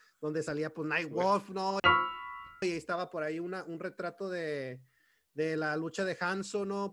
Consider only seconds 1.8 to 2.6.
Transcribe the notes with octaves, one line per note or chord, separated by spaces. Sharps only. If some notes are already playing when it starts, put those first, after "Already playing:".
B5 C#6 E6 F6 B6 F7